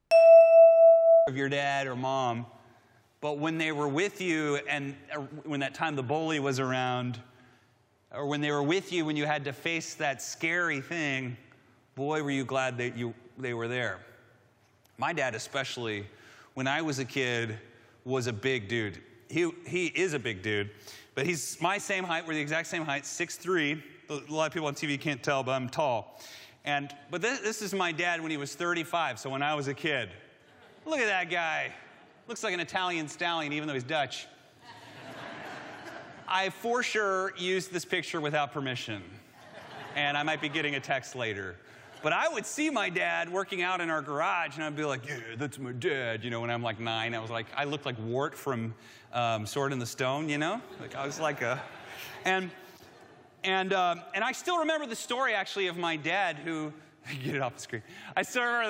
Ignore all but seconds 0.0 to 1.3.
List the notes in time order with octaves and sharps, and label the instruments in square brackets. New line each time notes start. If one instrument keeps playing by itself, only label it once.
[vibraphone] E5